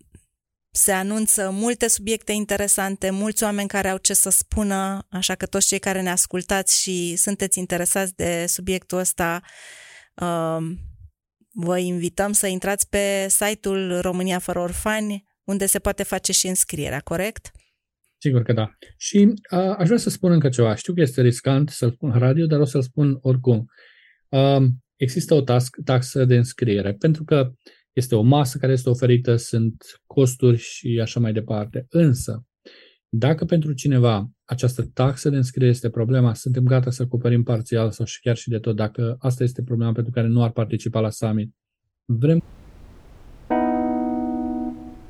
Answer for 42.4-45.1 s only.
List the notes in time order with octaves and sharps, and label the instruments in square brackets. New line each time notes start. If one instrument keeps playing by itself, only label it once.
[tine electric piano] B3 D#4 E4 F#5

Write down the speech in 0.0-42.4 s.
se anunță multe subiecte interesante, mulți oameni care au ce să spună, așa că toți cei care ne ascultați și sunteți interesați de subiectul ăsta, uh, Vă invităm să intrați pe site-ul România fără orfani, unde se poate face și înscrierea, corect? Sigur că da. Și a, aș vrea să spun încă ceva. Știu că este riscant să-l spun în radio, dar o să-l spun oricum. A, există o tax, taxă de înscriere, pentru că este o masă care este oferită, sunt costuri și așa mai departe. Însă, dacă pentru cineva această taxă de înscriere este problema, suntem gata să acoperim parțial sau și chiar și de tot, dacă asta este problema pentru care nu ar participa la summit. Vrem